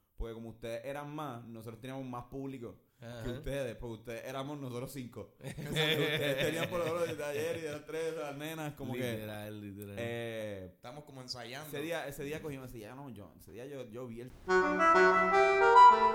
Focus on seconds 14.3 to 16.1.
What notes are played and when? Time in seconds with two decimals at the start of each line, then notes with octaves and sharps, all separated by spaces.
14.49 F#3
14.62 D4
14.78 E4
14.94 F#3
15.12 E5
15.32 G4
15.61 A#4
15.75 B5
15.91 A3